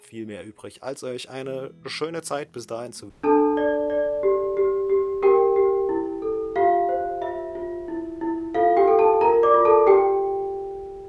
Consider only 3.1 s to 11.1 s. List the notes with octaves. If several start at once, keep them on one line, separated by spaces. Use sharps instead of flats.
D4 A4 A5
D5
D5
G4
G4
G4
G4 A#4 G5
G4
E4
A4
F4 G4 F5
C5
F4 E5
F4
E4
E4
F4 A4 F5
G4 G5
A4
A4 A5
F4 A#4 A#5
D5 D6
F4
A4 A5
G4 G5